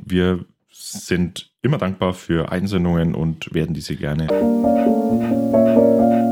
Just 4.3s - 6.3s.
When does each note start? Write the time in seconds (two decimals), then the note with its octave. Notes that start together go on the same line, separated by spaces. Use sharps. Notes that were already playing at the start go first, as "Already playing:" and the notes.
Already playing: G3 D4 A#4 D5
4.41 A#3
4.64 C#4 D5 F5
4.86 A3
5.09 A#2
5.31 C#4
5.53 A#2 C#5 E5
5.76 C#4 A#4 D5
5.99 A#2 D5 F5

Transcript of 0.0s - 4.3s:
Wir sind immer dankbar für Einsendungen und werden diese gerne.